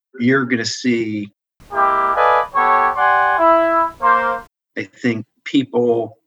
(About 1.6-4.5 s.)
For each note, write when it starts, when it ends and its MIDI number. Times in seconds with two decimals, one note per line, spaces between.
1.72 2.11 56
1.72 2.11 58
1.72 2.11 64
1.72 2.11 67
2.15 2.39 69
2.15 2.39 71
2.15 2.39 74
2.15 2.39 75
2.15 2.39 77
2.15 2.39 80
2.54 2.88 59
2.54 2.88 67
2.54 2.88 69
2.54 2.88 73
2.95 3.36 67
2.95 3.36 74
2.95 3.36 78
2.95 3.36 80
2.95 3.36 84
3.38 3.84 64
4.01 4.34 58
4.01 4.34 72